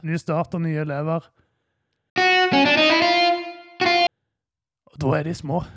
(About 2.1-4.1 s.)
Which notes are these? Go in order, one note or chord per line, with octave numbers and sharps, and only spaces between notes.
F#4
C#4
D4
D#4
E4
F4
F#4
F4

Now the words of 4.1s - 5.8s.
Og da er de små,